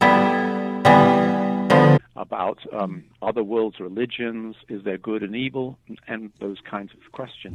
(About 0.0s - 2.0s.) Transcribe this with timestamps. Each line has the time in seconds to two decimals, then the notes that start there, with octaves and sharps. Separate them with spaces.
0.01 G3 B3 E4 A4
0.85 E3 G3 B3
1.70 D3 F3 B3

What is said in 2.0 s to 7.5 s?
about um, other worlds' religions, is there good and evil, and those kinds of questions.